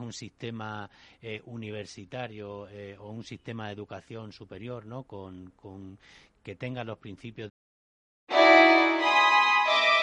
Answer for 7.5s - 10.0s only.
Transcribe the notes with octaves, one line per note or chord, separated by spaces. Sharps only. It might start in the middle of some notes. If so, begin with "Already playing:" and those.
D#4 E4 F#4 G#4 D5
G#5 B5 C6 D#6
D#5 E5 D6